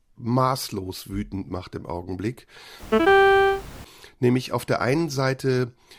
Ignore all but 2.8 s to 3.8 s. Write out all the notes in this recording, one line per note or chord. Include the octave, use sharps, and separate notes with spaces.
A3
E4
G4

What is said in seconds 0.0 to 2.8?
maßlos wütend macht im Augenblick.